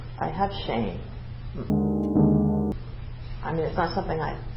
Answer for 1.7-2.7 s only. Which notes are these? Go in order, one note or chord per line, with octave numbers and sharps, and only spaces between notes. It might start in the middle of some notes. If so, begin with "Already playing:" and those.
Already playing: D#2 D3 G#3
D#2 D3 G#3 D4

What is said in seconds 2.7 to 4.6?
I mean, it's not something I